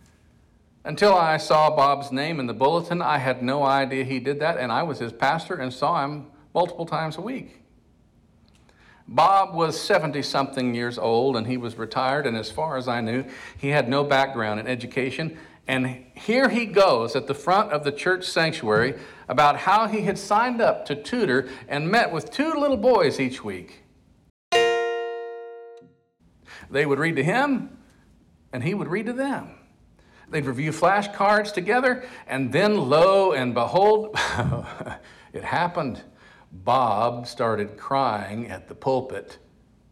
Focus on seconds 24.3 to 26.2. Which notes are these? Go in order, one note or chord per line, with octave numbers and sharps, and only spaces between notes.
F4 A#4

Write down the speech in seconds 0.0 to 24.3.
until I saw Bob's name in the bulletin, I had no idea he did that, and I was his pastor and saw him multiple times a week. Bob was 70 something years old and he was retired, and as far as I knew, he had no background in education. And here he goes at the front of the church sanctuary about how he had signed up to tutor and met with two little boys each week.